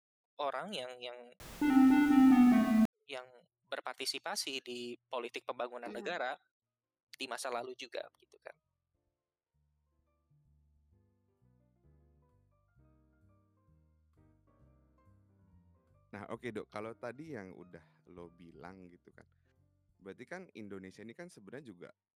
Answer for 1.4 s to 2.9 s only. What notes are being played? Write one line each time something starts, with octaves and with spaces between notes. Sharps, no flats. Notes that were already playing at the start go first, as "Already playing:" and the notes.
D4
C4
D4
C4
B3
B3
A3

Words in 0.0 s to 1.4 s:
orang yang yang